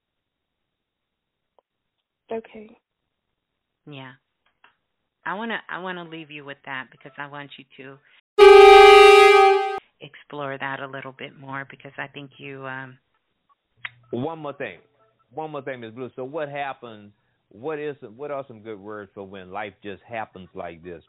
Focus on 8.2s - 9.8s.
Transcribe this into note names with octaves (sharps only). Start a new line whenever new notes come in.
G4 G#4